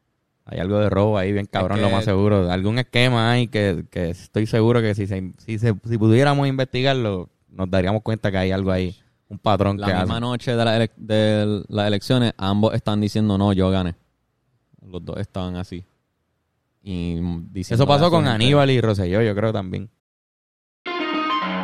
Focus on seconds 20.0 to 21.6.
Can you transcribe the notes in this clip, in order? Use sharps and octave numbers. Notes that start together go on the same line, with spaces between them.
F4
D#4
D#4
C6
F#2